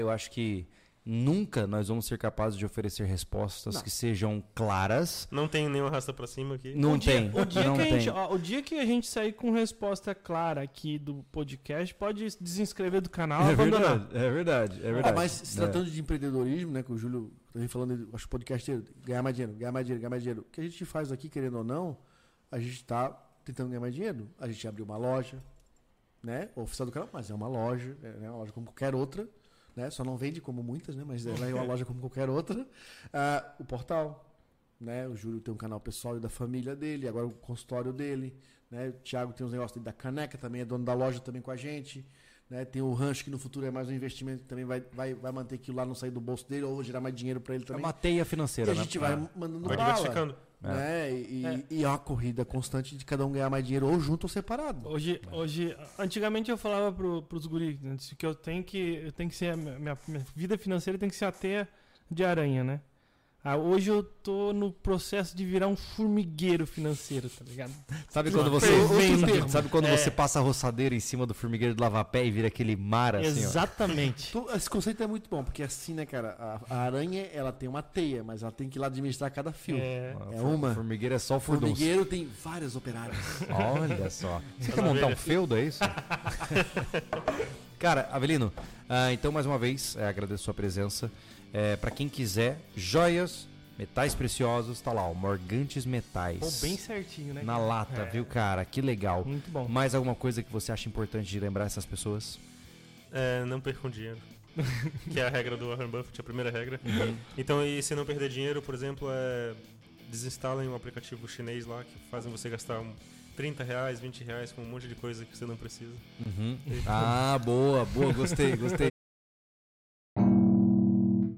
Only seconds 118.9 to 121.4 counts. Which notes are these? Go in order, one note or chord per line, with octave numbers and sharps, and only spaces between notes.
G#2 B2 G3 A#3 E4